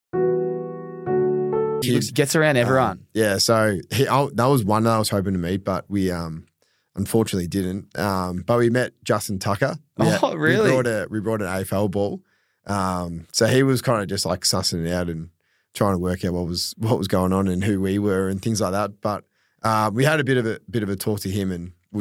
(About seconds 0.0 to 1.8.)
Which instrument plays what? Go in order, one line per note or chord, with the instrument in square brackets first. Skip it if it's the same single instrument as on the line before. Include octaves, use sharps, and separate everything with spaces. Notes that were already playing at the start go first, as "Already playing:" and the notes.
[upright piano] E3 G3 B3 F#4
D3 F#3 A3 F#4
A4